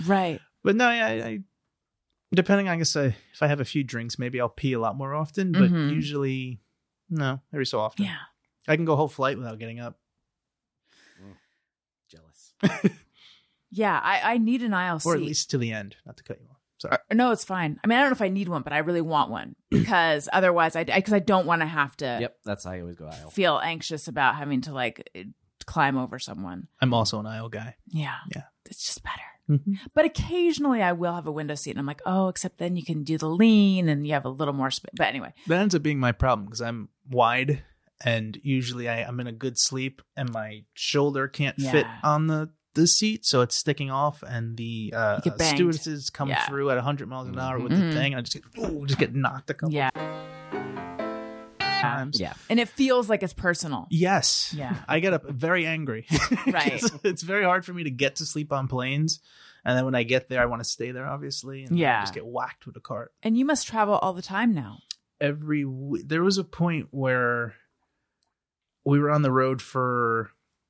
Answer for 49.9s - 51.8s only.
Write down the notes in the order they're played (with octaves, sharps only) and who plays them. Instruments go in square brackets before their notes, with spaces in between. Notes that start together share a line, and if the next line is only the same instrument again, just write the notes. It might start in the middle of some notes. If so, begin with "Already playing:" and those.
[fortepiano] D#3 C4 D#4
G#2 C3 F#5
F2
A3 C4 E4
[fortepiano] C#2 F#6 [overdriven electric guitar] G4